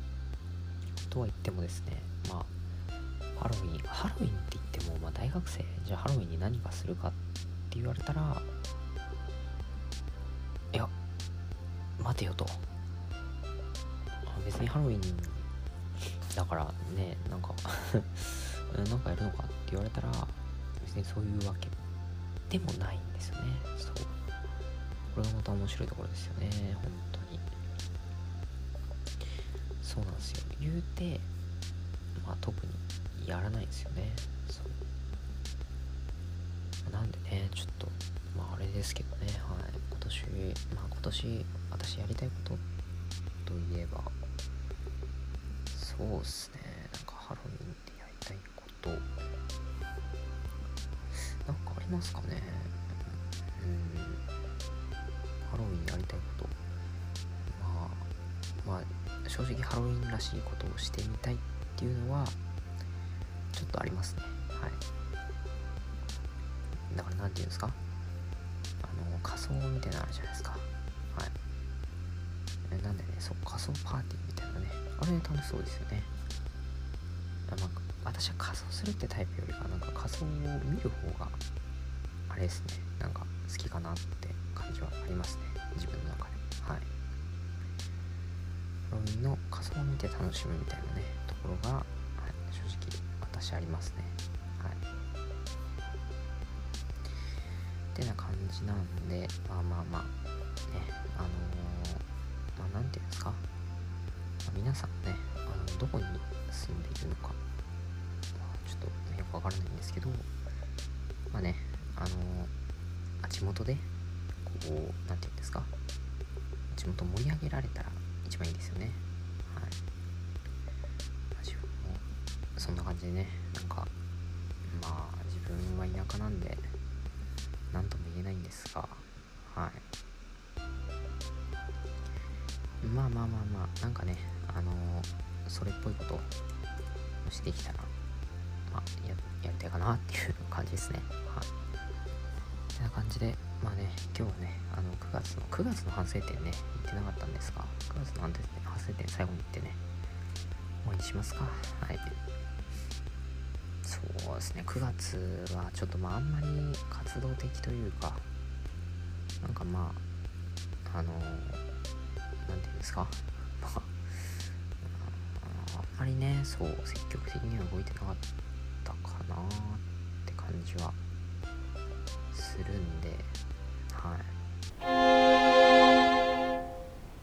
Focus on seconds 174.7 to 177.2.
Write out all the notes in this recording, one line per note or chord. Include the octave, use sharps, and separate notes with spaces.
C4 F4 G#4 C5